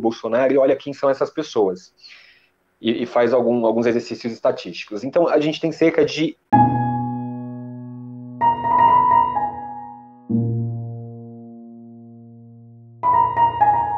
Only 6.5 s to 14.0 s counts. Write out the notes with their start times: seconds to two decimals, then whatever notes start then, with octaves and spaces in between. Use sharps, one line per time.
6.53 B2 G#5
8.41 A#5
8.64 A#5
8.71 B5
8.78 A#5
8.88 B5
9.11 A#5
9.35 G#5
10.29 A#2
13.03 B5
13.13 A#5
13.37 A#5
13.61 G#5
13.73 A#5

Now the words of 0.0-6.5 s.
o Bolsonaro e olha quem são essas pessoas. E, e faz algum, alguns exercícios estatísticos. Então, a gente tem cerca de